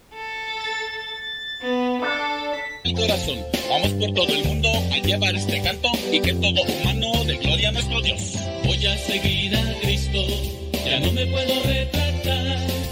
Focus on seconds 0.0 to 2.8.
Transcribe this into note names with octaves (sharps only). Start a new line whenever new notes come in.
A4
A6
B3
D4 A4
B6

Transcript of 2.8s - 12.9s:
el corazón. Vamos por todo el mundo a llevar este canto y que todo humano de gloria a nuestro Dios. Voy a seguir a Cristo, ya no me puedo retractar.